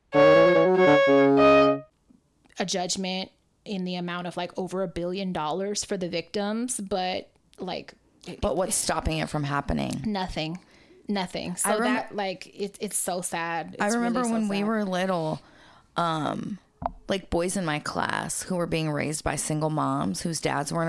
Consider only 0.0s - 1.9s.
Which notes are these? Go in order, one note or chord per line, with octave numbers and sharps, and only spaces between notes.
D3 C#5
D#3
E3
F3
E3
F#3
F#3 C#5
D3
C#3
D#5